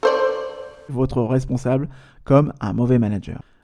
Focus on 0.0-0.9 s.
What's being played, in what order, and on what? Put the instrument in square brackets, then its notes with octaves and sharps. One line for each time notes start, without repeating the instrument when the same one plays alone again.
[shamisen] A4 C5 D5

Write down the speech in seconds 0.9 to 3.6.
votre responsable comme un mauvais manager.